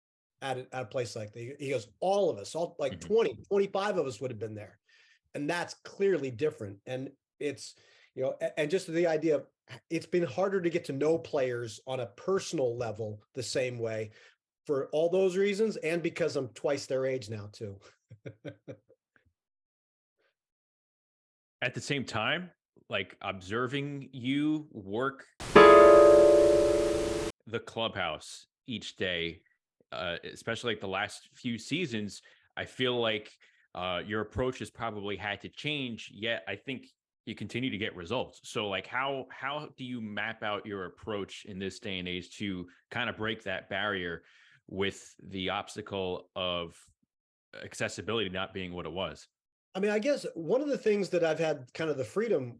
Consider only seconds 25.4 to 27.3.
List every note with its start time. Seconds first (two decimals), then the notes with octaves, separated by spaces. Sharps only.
25.55 E4 F4 G#4 A4 C#5 D5